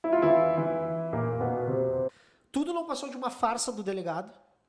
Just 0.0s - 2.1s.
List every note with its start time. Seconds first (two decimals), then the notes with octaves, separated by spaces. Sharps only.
0.04 E4
0.13 F4
0.22 E3 E4
0.58 E3 E4
1.13 A#2 A#3
1.41 B2 B3
1.67 C3 C4